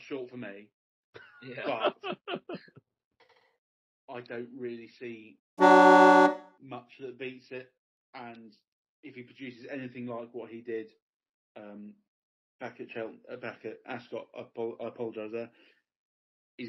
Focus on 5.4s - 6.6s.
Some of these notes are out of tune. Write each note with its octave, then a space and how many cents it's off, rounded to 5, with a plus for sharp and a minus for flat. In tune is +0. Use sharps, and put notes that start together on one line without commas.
F#3 +0 D4 +0 F#4 +30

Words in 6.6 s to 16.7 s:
much that beats it. And if he produces anything like what he did um, back at Chel- uh, back at Ascot, I, apo- I apologise there. He's